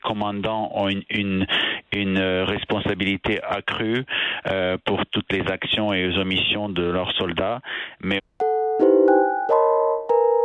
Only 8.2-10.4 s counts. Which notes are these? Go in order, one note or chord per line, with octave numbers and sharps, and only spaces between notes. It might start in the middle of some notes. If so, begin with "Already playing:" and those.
A4 F#5
D#4 E4 G4 B4 C5
G5 G#5 F#6
A#4 C#5 D#5 A5 B5 C6
A#4 B4 G#5 A#5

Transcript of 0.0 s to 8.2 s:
commandants ont une, une, une responsabilité accrue euh, pour toutes les actions et les omissions de leurs soldats, mais